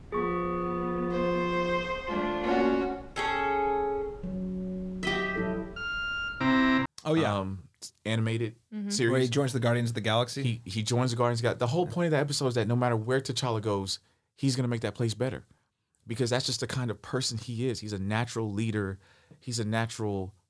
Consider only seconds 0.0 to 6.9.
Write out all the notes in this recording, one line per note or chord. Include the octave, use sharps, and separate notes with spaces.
F3 B3 G#4 C#6
C5
A3 D4 F4
A#2 C#4 F#4
C#4 G#4 A4
F#3
G4 D#5 E5
F#3 E4 A4
F6
C3 C4 E4 A#5 D6